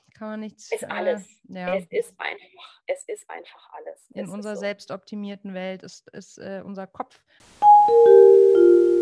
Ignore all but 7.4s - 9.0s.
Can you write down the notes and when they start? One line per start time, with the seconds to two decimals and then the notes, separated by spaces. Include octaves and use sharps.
7.62 G#5
7.88 A#4
8.06 G4
8.55 F4